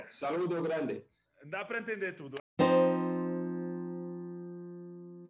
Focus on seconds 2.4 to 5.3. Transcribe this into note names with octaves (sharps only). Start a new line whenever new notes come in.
F3 C4 D#4 C5